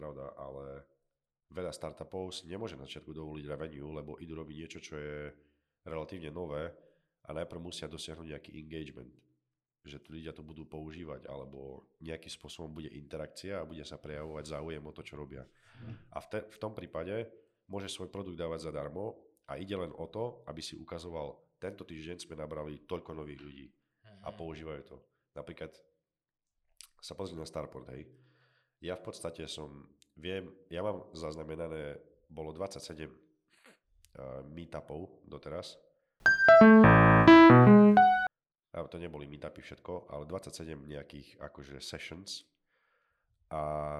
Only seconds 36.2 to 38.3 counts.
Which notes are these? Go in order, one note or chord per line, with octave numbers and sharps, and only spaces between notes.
G6
E5
A3
A1
E4
B2
G#3
F#5